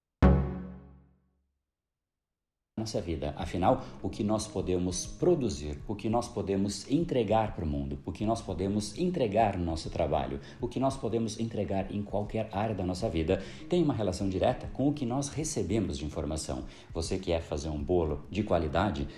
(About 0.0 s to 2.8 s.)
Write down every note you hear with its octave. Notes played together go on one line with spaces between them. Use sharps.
C#2 F#3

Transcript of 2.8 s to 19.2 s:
nossa vida. Afinal, o que nós podemos produzir, o que nós podemos entregar para o mundo, o que nós podemos entregar no nosso trabalho, o que nós podemos entregar em qualquer área da nossa vida, tem uma relação direta com o que nós recebemos de informação. Você quer fazer um bolo de qualidade,